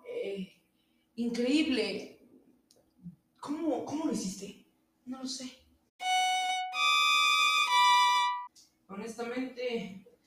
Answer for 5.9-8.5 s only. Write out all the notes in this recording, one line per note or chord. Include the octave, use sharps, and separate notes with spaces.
F#5
D6 D#6
B5 D6